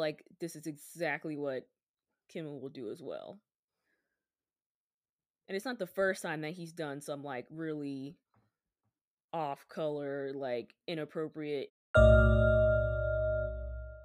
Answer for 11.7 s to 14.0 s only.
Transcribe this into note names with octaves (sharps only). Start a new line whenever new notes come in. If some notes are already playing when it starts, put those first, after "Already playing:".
B1 A2 D5 D#5 F6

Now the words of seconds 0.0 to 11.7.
like this is exactly what kimmel will do as well and it's not the first time that he's done some like really off color like inappropriate